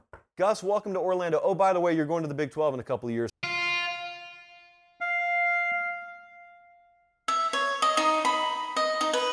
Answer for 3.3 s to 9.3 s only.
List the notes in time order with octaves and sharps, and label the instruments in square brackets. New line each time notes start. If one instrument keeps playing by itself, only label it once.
[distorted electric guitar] F4
[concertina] F5
[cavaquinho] E5
C#5
D#5
D#4
B5
D#5
D#4
B4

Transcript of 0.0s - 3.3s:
Gus, welcome to Orlando. Oh, by the way, you're going to the Big 12 in a couple of years,